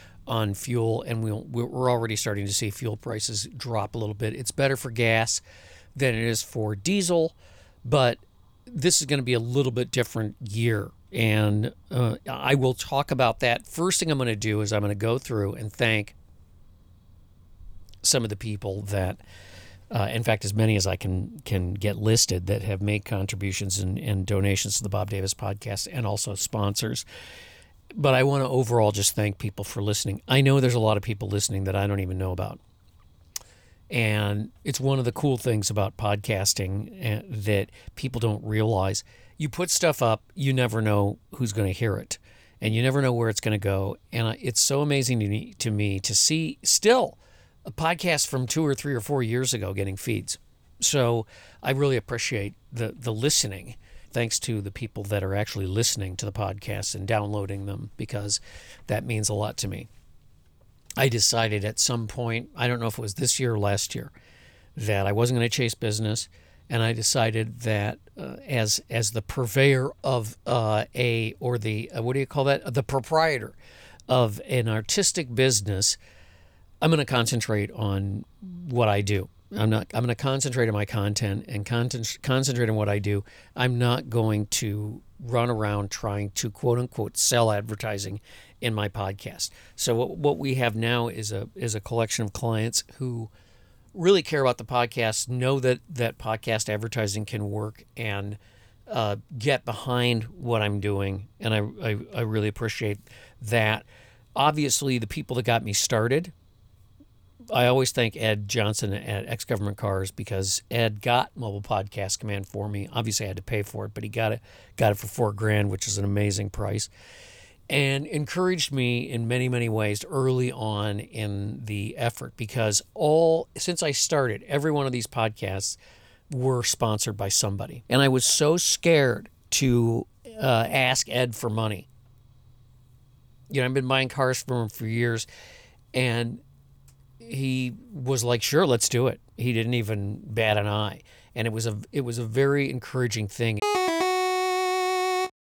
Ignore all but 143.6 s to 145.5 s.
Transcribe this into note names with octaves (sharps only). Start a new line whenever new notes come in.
G#4
F#4
E4
F#4